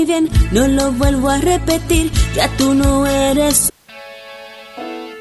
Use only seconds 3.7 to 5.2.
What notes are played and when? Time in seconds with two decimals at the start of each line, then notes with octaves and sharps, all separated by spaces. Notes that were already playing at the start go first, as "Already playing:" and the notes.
3.89 A3 C#5 G#5
4.77 B3 E4 A4 F5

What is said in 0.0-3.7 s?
bien, no lo vuelvo a repetir, ya tú no eres